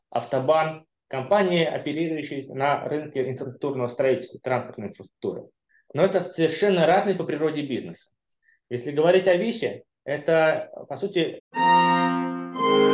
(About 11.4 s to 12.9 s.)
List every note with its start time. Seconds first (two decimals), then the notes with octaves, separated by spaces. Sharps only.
11.56 F3 C4 A#5
12.55 D#3 G#3 C4 C6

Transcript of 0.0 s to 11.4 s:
Автобан– компании, оперирующие на рынке инфраструктурного строительства, транспортной инфраструктуры. Но это совершенно разный по природе бизнеса. Если говорить о ВИСе, это, по сути,